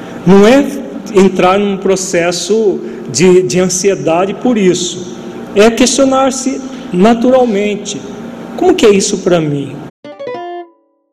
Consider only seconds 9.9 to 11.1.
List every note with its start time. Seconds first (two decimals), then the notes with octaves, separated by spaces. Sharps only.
10.04 D4
10.12 G4
10.19 C#5
10.27 B4
10.34 F4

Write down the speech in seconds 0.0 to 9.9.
Não é entrar num processo de, de ansiedade por isso, é questionar-se naturalmente: como que é isso para mim?